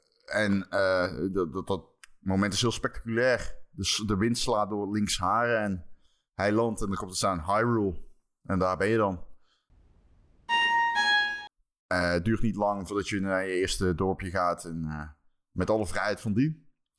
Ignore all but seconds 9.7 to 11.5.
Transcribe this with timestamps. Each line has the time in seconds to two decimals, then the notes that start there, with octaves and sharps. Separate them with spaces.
10.49 A#5
10.95 G#5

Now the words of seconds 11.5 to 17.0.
Uh, het duurt niet lang voordat je naar je eerste dorpje gaat. En met alle vrijheid van die.